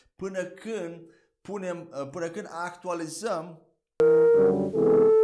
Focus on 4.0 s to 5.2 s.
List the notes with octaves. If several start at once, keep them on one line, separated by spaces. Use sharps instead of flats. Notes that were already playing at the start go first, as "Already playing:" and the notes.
Already playing: E3 A#4
F#2 D3 G3
C3 E3 G#3 B3 A4